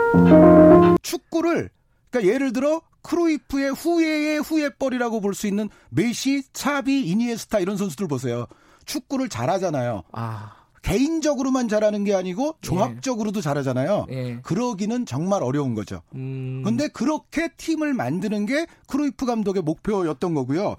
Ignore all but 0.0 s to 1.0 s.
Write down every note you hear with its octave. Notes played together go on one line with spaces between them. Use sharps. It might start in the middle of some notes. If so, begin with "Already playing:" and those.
Already playing: A#4
F2 F3
D#4
F4
D#4
G#2 F3 F4